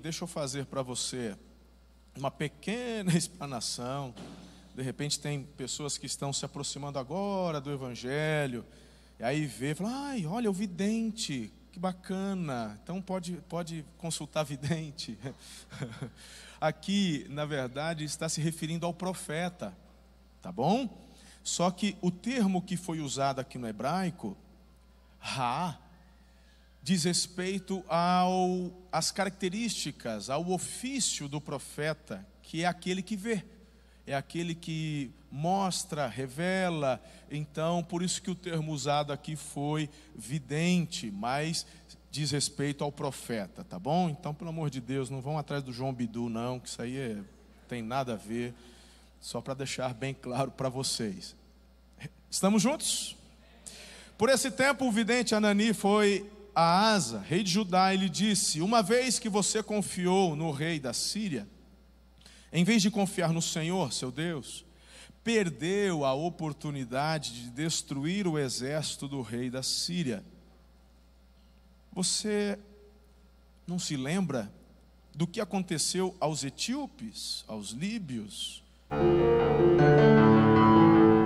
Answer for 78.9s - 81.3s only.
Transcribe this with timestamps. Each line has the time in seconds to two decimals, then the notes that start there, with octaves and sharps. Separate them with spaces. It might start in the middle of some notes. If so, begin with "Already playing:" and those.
Already playing: D2
79.00 F3
79.19 A#3
79.39 D2
79.59 F3
79.78 D3
79.98 A3
80.17 A2
80.36 A2
80.56 A2
80.76 E3
80.95 A2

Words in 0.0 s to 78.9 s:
deixa eu fazer para você uma pequena explanação. De repente tem pessoas que estão se aproximando agora do Evangelho, e aí vê, fala, ai, olha o vidente, que bacana. Então pode, pode consultar vidente. aqui, na verdade, está se referindo ao profeta, tá bom? Só que o termo que foi usado aqui no hebraico, Ra, diz respeito ao às características, ao ofício do profeta, que é aquele que vê, é aquele que mostra, revela. Então, por isso que o termo usado aqui foi vidente, mas diz respeito ao profeta, tá bom? Então, pelo amor de Deus, não vão atrás do João Bidu, não, que isso aí é, tem nada a ver, só para deixar bem claro para vocês. Estamos juntos? Por esse tempo, o vidente Anani foi a Asa, rei de Judá, e lhe disse: Uma vez que você confiou no rei da Síria, em vez de confiar no Senhor, seu Deus, perdeu a oportunidade de destruir o exército do rei da Síria você não se lembra do que aconteceu aos etíopes, aos líbios